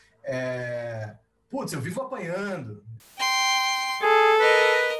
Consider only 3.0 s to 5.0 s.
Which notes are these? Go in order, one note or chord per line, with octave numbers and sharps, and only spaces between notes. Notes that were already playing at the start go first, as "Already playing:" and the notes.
G5 C6
G#4 A4
A#4 B4 D#5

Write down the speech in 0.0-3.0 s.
é, putz, eu vivo apanhando,